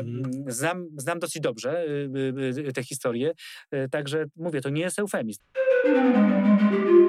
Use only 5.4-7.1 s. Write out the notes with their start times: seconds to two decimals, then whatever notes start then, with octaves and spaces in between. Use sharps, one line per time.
5.56 C5
5.70 B4
5.85 D4
5.94 C4
6.04 B3
6.14 G#3
6.28 G3
6.43 G#3
6.58 G#3
6.72 G4
6.86 F4